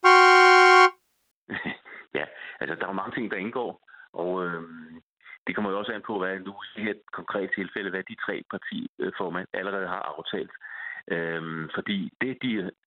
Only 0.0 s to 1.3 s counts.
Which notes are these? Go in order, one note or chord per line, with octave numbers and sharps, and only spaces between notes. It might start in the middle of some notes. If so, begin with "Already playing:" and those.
F#4 G5 C6 C#6 F6